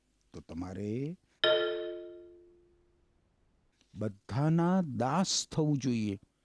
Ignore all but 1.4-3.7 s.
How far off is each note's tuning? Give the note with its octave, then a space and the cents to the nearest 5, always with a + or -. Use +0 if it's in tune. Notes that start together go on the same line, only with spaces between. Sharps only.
F4 +0 A4 -5 D#5 +0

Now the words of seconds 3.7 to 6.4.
બધાના દાસ થવું જોઈએ.